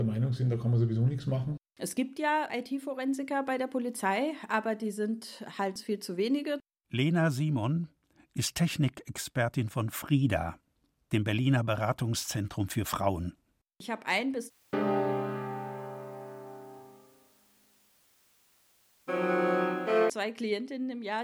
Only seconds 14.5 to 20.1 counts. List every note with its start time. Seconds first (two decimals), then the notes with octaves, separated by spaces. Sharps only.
14.73 C3 G#3 C4 D4 G4 G#4
19.09 D#3 F3 F#3 C4
19.87 F3 A3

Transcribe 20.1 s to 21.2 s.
zwei Klientinnen im Jahr,